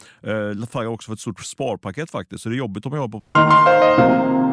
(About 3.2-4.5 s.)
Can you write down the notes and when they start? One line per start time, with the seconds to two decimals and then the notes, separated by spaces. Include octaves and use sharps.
3.35 D#3 A#3 D#4 C6 F6
3.51 C6 F6
3.66 C5 F5
3.82 D#5
3.98 C3 F3 A#3 D#4 C5 F5